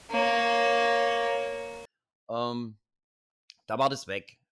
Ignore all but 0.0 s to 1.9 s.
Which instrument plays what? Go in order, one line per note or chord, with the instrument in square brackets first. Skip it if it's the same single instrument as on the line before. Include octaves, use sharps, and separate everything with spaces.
[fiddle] A#3 C#5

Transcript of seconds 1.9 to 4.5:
Ähm, da war das weg.